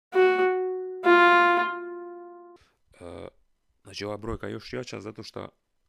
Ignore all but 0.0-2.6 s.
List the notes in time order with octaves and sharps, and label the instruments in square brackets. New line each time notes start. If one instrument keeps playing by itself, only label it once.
[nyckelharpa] F#4
F4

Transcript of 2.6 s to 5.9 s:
Uh, znači ova brojka je još jača zato što